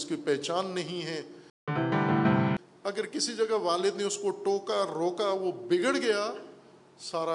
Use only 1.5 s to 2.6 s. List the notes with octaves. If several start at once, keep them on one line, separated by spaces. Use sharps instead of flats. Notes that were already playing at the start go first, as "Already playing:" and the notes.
D3
C3 E3
D3 G3
A2 D3
G2 C3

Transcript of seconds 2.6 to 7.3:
اگر کسی جگہ والد نے اس کو ٹوکا، روکا، وہ بگڑ گیا، سارا